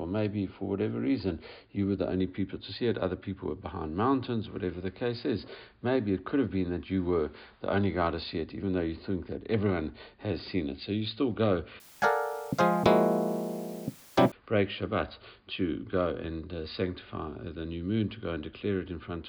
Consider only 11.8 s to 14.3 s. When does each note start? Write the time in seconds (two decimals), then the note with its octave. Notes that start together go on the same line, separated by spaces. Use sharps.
12.02 A4 A#4 D5 F5 F#5 G#5
12.59 F3 G#3 G#4 C5 F5
12.86 F3 G#3 A#3 E4 F#4
14.17 C3 F#3 G3 D4 E4 G4